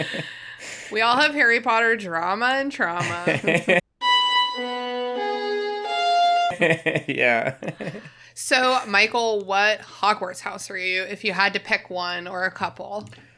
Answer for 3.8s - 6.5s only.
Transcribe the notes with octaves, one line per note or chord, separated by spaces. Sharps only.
B5
B3
G#4
F5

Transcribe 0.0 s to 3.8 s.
We all have Harry Potter drama and trauma.